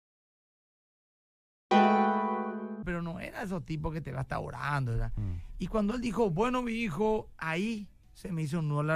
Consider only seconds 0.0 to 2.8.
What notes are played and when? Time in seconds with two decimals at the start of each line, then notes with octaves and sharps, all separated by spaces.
1.71 G#3 A3 F#4 A4 B4 G5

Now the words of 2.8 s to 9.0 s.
Pero no era esos tipos que te va a estar orando, ¿verdad? Mm. Y cuando él dijo, bueno, mi hijo, ahí se me hizo un nudo en la